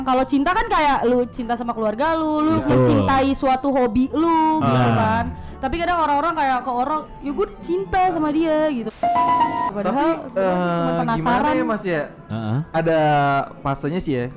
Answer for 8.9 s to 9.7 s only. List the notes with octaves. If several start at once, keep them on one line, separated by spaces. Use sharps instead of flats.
F5
B5
B5
A#5